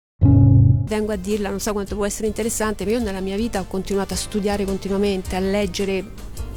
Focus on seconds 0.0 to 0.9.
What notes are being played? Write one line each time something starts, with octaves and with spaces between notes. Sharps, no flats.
E1 G#2 C3 C#4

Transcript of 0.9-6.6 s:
tengo a dirla, non so quanto può essere interessante, ma io nella mia vita continuato a studiare continuamente, a leggere